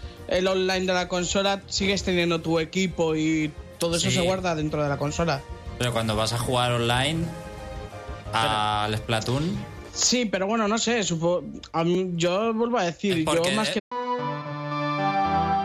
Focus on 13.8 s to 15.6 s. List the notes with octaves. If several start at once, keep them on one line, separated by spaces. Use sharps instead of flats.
B3
D3
D3
D4
G3
E2